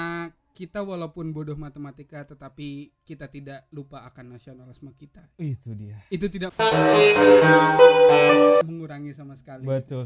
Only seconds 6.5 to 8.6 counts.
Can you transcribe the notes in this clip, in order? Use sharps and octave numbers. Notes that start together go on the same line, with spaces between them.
A3
D#2
G#3
G2
D#3
B4
D3
D5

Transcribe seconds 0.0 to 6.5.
kita walaupun bodoh matematika tetapi kita tidak lupa akan nasionalisme kita. itu dia Itu tidak